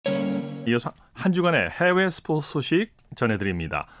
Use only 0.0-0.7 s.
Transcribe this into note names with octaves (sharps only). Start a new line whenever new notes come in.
D3 G3 A#3 C#4 C#5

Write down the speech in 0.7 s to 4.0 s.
이어서 한 주간의 해외 스포츠 소식 전해드립니다.